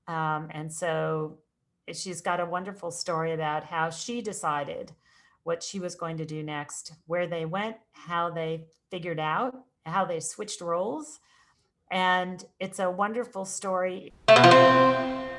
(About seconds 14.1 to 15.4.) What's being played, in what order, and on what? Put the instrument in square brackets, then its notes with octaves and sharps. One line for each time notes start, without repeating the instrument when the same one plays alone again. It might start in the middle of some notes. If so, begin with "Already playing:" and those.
[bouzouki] A3
B2
F3
C4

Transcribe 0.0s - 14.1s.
Um, and so she's got a wonderful story about how she decided what she was going to do next, where they went, how they figured out, how they switched roles. And it's a wonderful story